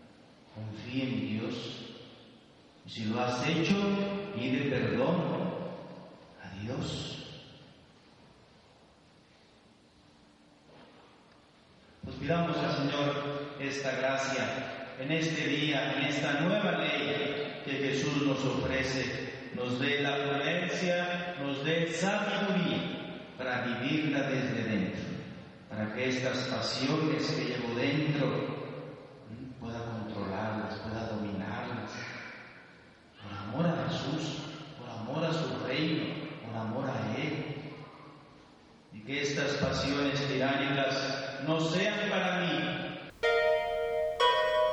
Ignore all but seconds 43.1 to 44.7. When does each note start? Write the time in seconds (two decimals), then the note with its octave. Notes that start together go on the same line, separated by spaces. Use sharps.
43.23 A#4 D#5 F5
44.20 B4 C5 D#5 B5 C#6